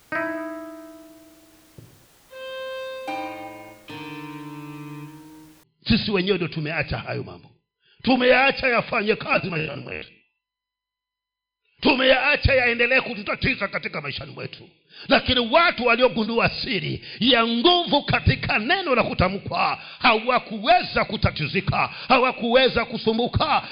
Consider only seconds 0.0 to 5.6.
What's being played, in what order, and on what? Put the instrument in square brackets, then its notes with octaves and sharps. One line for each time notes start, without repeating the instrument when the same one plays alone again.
[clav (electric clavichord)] D#4 E4
[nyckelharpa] C5
[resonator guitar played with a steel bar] A2 D#4 G5
[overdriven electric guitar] D3 [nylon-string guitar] D#3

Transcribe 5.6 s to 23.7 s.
sisi wenyewe ndio tumeacha hayo mambo. Tumeyaacha yafanye kazi maishani mwetu tumeyaacha yaendelee kututatiza katika maishani mwetu. Lakini watu waliogundua siri ya nguvu katika neno la kutamkwa hawakuweza kutatizika hawakuweza kusumbuka.